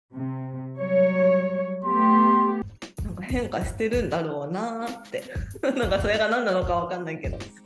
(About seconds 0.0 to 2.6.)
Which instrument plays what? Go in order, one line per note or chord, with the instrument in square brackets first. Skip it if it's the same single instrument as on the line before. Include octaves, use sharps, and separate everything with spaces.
[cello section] C3
F#3 G3 C#5
[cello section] A3 B3 G4 [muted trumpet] C6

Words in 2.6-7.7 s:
なんか変化してるんだろうなってなんかそれが何なのか分かんないけど